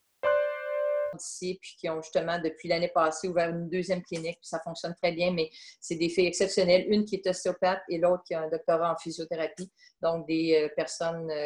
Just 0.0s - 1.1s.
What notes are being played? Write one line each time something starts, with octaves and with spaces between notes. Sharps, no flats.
C5 D5 C6 F#6